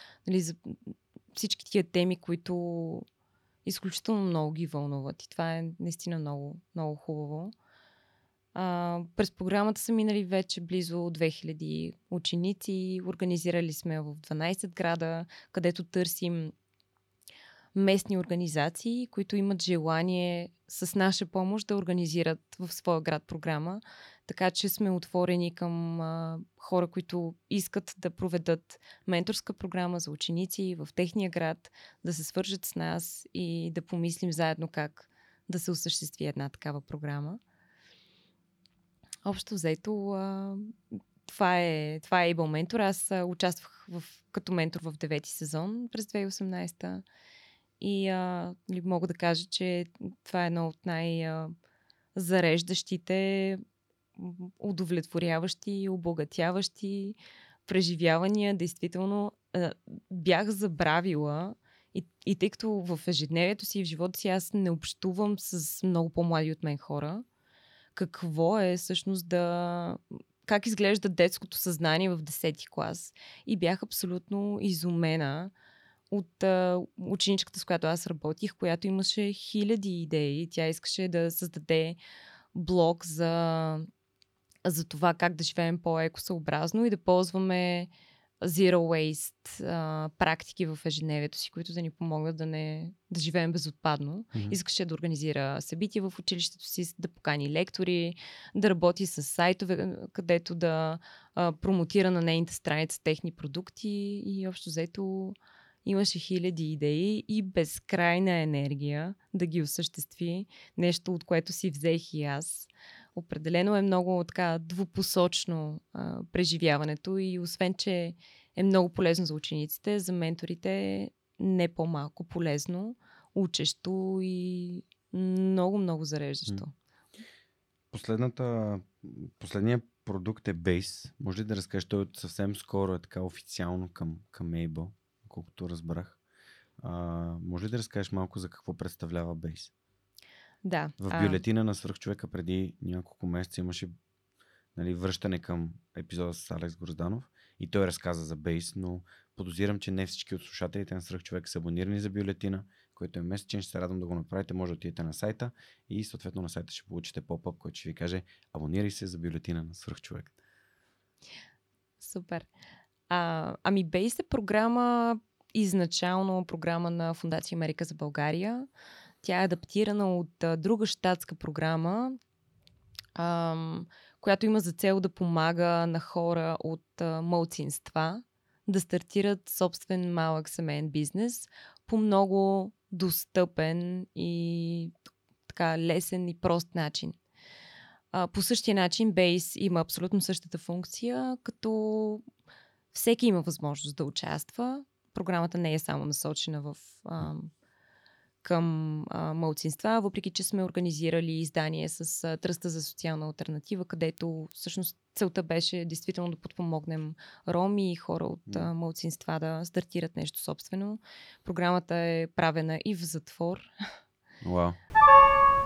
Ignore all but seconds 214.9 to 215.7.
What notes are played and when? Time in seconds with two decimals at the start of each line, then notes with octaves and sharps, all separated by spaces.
214.95 A5
215.01 D6
215.07 C#5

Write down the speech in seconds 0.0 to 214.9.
нали, за всички тия теми, които изключително много ги вълнуват. И това е наистина много, много хубаво. А, през програмата са минали вече близо 2000 ученици. Организирали сме в 12 града, където търсим местни организации, които имат желание с наша помощ да организират в своя град програма. Така че сме отворени към а, хора, които искат да проведат менторска програма за ученици в техния град, да се свържат с нас и да помислим заедно как да се осъществи една такава програма. Общо взето, а, това е, това е Able Mentor. Аз а, участвах в, като ментор в девети сезон през 2018 и а, ли, мога да кажа, че това е едно от най-зареждащите, удовлетворяващи, обогатяващи преживявания. Действително а, бях забравила и, и тъй като в ежедневието си и в живота си аз не общувам с много по-млади от мен хора, какво е всъщност да как изглежда детското съзнание в 10 клас. И бях абсолютно изумена от а, ученичката, с която аз работих, която имаше хиляди идеи. Тя искаше да създаде блог за, за това как да живеем по-екосъобразно и да ползваме zero waste а, практики в ежедневието си, които да ни помогнат да, не, да живеем безотпадно. Mm-hmm. Искаше да организира събития в училището си, да покани лектори, да работи с сайтове, където да а, промотира на нейните страница техни продукти и общо взето имаше хиляди идеи и безкрайна енергия да ги осъществи. Нещо, от което си взех и аз. Определено е много така двупосочно а, преживяването и освен, че е много полезно за учениците, за менторите е не по-малко полезно, учещо и много-много зареждащо. Последната, последният продукт е Base. Може ли да разкажеш, той съвсем скоро е така официално към, към Able? колкото разбрах. А, може ли да разкажеш малко за какво представлява Бейс? Да. В бюлетина а... на свръхчовека преди няколко месеца имаше нали, връщане към епизода с Алекс Грозданов и той разказа за Бейс, но подозирам, че не всички от слушателите на свръхчовек са абонирани за бюлетина, който е месечен. Ще се радвам да го направите. Може да отидете на сайта и съответно на сайта ще получите поп-ъп, който ще ви каже абонирай се за бюлетина на свръхчовек. Супер. А, ами Бейс е програма, изначално програма на Фундация Америка за България. Тя е адаптирана от а, друга щатска програма, а, която има за цел да помага на хора от а, малцинства да стартират собствен малък семейен бизнес по много достъпен и така лесен и прост начин. А, по същия начин Base има абсолютно същата функция, като всеки има възможност да участва. Програмата не е само насочена в, а, към а, малцинства, въпреки че сме организирали издание с а, Тръста за социална альтернатива, където всъщност целта беше действително да подпомогнем роми и хора от а, малцинства да стартират нещо собствено. Програмата е правена и в затвор. Wow.